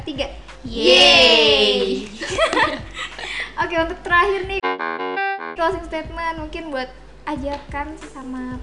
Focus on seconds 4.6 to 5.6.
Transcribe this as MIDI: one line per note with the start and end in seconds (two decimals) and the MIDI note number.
4.63 4.73 42
4.79 4.96 40
4.98 5.15 42
5.16 5.34 67
5.40 5.51 40